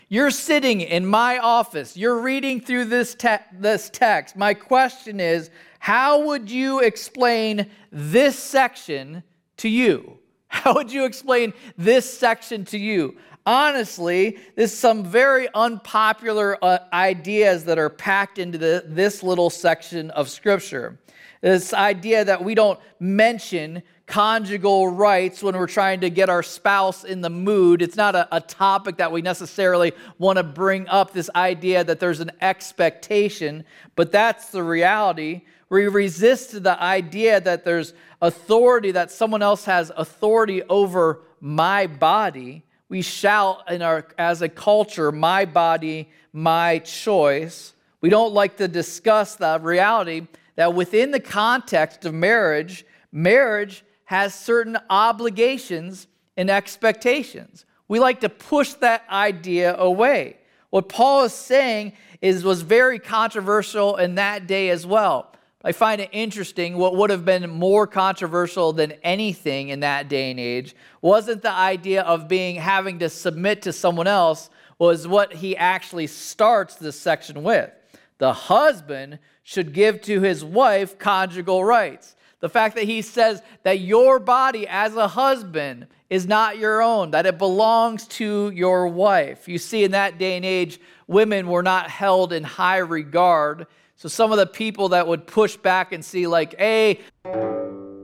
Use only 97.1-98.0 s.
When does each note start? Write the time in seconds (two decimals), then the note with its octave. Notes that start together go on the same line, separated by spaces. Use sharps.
97.25 F#3
97.33 A2
97.42 G2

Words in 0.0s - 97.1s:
You're sitting in my office, you're reading through this, te- this text. My question is how would you explain this section to you? How would you explain this section to you? honestly, there's some very unpopular uh, ideas that are packed into the, this little section of Scripture. This idea that we don't mention conjugal rights when we're trying to get our spouse in the mood. It's not a, a topic that we necessarily want to bring up, this idea that there's an expectation, but that's the reality. We resist the idea that there's authority, that someone else has authority over my body. We shout in our as a culture my body my choice. We don't like to discuss the reality that within the context of marriage marriage has certain obligations and expectations. We like to push that idea away. What paul is saying is was very controversial in that day as well I find it interesting. What would have been more controversial than anything in that day and age wasn't the idea of being having to submit to someone else, was what he actually starts this section with. The husband should give to his wife conjugal rights. The fact that he says that your body as a husband is not your own, that it belongs to your wife. You see, in that day and age, women were not held in high regard so, some of the people that would push back and see, like, hey,